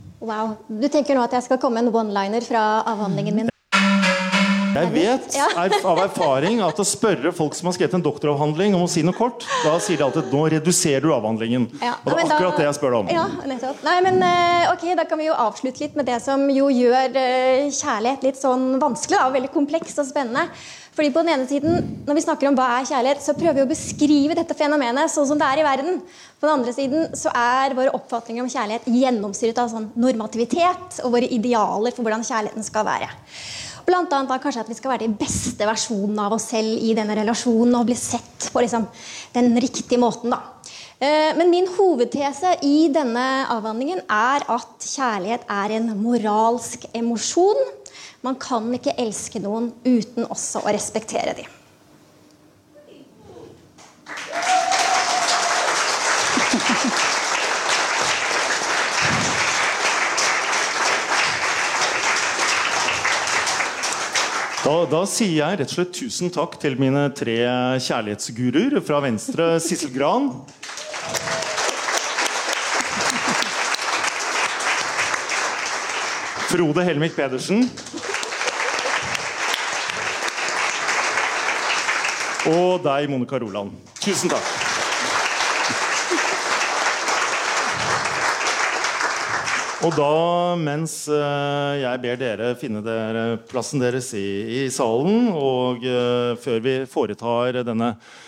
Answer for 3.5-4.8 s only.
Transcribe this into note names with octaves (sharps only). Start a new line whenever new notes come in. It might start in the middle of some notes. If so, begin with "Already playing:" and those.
G3
F#3
G3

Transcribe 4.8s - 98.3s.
Jeg vet ja. av erfaring at å spørre folk som har skrevet en doktoravhandling om å si noe kort, da sier de alltid nå reduserer du avhandlingen. Ja. Og det er akkurat da, det jeg spør deg om. Ja, nettopp. Nei, men eh, ok, Da kan vi jo avslutte litt med det som jo gjør eh, kjærlighet litt sånn vanskelig. Og veldig kompleks og spennende. Fordi på den ene siden, Når vi snakker om hva er kjærlighet, så prøver vi å beskrive dette fenomenet sånn som det er i verden. På den andre siden så er våre oppfatninger om kjærlighet gjennomsyret av sånn normativitet og våre idealer for hvordan kjærligheten skal være. Blant annet da kanskje at vi skal være de beste versjonene av oss selv i denne relasjonen og bli sett på liksom, den riktige måten. da. Eh, men min hovedtese i denne avhandlingen er at kjærlighet er en moralsk emosjon man kan ikke elske noen uten også å respektere dem. Da, da, sier jeg rett og slett tusen takk til mine tre kjærlighetsguruer. Fra venstre Sissel Gran. Frode Helmik Pedersen. Og deg, Monica Roland. Tusen takk. Og da, mens eh, jeg ber dere finne dere plassen deres i, i salen, og eh, før vi foretar denne